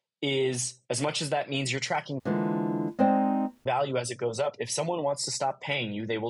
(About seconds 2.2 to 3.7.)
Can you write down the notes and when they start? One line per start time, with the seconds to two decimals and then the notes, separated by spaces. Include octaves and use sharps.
2.25 D3 E3 G#3 A#3 F4 C5
2.99 G#3 C4 D#4 C5 D5 G5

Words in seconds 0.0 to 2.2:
is as much as that means you're tracking